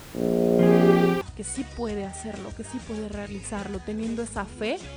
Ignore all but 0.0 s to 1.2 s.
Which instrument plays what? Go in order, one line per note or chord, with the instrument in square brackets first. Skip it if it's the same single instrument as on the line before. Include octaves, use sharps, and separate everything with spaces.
[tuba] A#1
[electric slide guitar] F3 C4 G#4 [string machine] G4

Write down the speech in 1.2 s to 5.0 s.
que sí puede hacerlo, que sí puede realizarlo, teniendo esa fe.